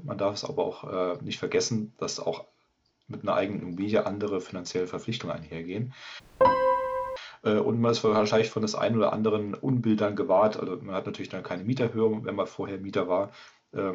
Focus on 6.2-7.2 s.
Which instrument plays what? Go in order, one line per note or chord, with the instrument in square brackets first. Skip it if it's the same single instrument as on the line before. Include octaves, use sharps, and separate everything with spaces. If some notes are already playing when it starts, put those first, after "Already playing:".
[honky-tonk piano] C5 B5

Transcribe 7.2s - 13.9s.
Und man ist wahrscheinlich von das einen oder anderen Unbildern gewahrt. Also man hat natürlich dann keine Mieterhöhung, wenn man vorher Mieter war.